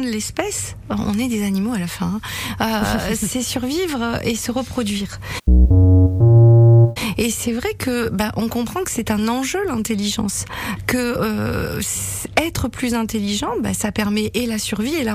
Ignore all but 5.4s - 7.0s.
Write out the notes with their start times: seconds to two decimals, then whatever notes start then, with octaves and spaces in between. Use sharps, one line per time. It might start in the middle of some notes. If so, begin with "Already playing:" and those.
5.47 B1
5.70 F#2
6.20 A#2